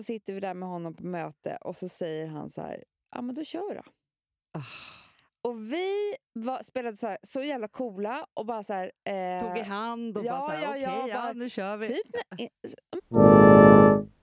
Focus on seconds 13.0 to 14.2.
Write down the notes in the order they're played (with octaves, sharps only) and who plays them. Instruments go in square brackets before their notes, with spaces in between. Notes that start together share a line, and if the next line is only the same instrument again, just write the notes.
[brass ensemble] G#1 A#2 G#3 A4 D5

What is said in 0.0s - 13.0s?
sitter vi där med honom på möte och så säger han så här, ja men då kör vi då. Ah. Och vi var, spelade så, här, så jävla coola och bara så här... Eh, Tog i hand och ja, bara så här, ja, okej, ja, ja, bara- nu kör vi. Typ, ja,